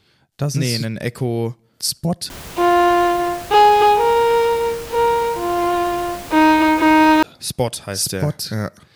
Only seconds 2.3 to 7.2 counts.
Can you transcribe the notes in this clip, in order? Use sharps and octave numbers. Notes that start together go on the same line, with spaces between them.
F4
G#4
A#4
A#4
F4
D#4
D#4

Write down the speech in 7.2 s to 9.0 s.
Spot heißt Spot. der. Ja.